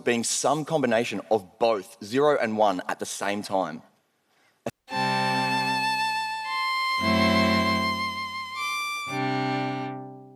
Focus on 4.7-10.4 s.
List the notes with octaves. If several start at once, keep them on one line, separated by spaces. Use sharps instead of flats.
C3 G3 C4 A5
C6
F#2 F#3 A3 C4 E4
D6
C3 G3 D4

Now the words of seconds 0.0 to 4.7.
being some combination of both 0 and 1 at the same time, a